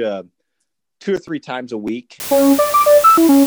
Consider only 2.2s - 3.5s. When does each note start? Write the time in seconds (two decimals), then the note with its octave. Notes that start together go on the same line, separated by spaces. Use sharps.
2.31 C#4
2.59 D5
2.74 D6
2.86 D5
3.04 E6
3.17 E4
3.29 C#4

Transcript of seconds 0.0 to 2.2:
uh, two or three times a week.